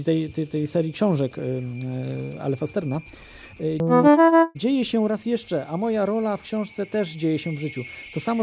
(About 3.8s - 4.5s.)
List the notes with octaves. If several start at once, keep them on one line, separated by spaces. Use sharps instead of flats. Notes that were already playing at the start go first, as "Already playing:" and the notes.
Already playing: E3
B3
D4
E4
E4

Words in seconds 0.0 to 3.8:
tej, tej, tej serii książek Alefa Sterna, yy,